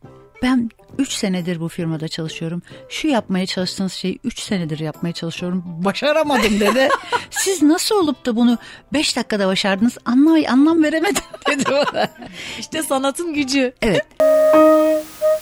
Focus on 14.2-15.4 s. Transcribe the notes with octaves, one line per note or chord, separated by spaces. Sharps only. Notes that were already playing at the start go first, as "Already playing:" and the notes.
Already playing: C#4 D#5
D#4
D#5